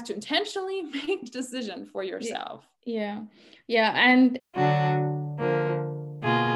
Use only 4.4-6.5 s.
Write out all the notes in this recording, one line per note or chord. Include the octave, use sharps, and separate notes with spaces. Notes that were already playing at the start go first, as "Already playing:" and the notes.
D3 F#3 D4 F#4
D3 F3 A#3
B2 A#3 F4 G#4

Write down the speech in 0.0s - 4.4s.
to intentionally make decision for yourself. yeah. Yeah and